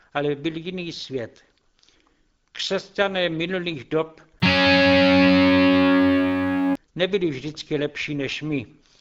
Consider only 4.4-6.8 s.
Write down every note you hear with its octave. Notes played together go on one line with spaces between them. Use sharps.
F#3 C#4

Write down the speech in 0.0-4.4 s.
ale byl jiný svět. Křesťané minulých dob